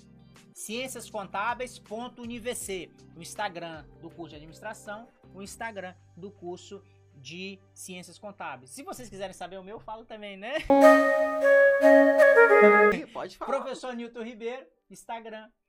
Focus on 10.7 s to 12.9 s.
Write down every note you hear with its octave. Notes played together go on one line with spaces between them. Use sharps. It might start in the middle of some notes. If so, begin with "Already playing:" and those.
Already playing: C#4
D#5
C#5
C#4 D#5
D#5
C#5
A#4
G#4
G#3